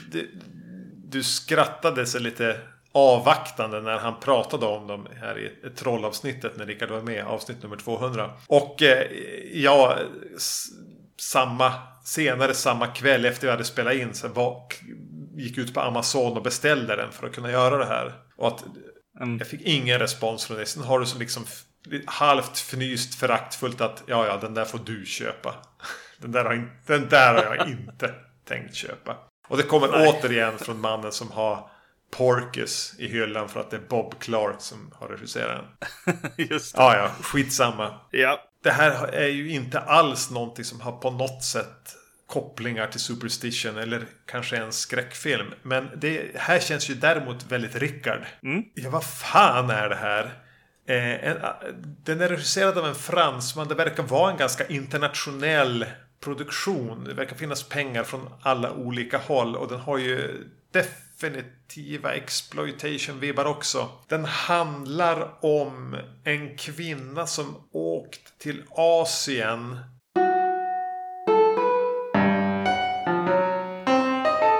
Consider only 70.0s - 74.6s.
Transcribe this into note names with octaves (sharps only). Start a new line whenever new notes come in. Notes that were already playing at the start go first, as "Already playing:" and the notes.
F#4
A4
B4
G2
F#5
F3
F#3
C4
D#5
A4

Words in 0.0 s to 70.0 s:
du, du skrattade sig lite avvaktande när han pratade om dem här i trollavsnittet när Rickard var med, avsnitt nummer 200. Och eh, ja, samma, senare samma kväll efter vi hade spelat in så var, gick ut på Amazon och beställde den för att kunna göra det här. Och att Mm. jag fick ingen respons från dig. Sen har du så liksom halvt fnyst föraktfullt att ja, ja, den där får du köpa. Den där har, in, den där har jag inte tänkt köpa. Och det kommer återigen från mannen som har Porkus i hyllan för att det är Bob Clark som har regisserat den. Just det. Ja, ja, skitsamma. Ja. Det här är ju inte alls någonting som har på något sätt kopplingar till Superstition eller kanske en skräckfilm. Men det här känns ju däremot väldigt Rickard. Ja, vad fan är det här? Eh, en, den är regisserad av en fransman. Det verkar vara en ganska internationell produktion. Det verkar finnas pengar från alla olika håll. Och den har ju definitiva exploitation-vibbar också. Den handlar om en kvinna som åkt till Asien